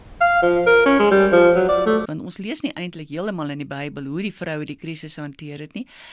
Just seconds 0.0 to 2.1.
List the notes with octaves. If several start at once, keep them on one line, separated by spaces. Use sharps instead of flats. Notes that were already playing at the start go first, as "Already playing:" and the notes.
F5
F3
A#4
C#4
G#3
G3
F3
F#3
D5
A3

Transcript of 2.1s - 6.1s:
Want ons lees nie eintlik heeltemal in die Bybel hoe die vroue die krisis hanteer het nie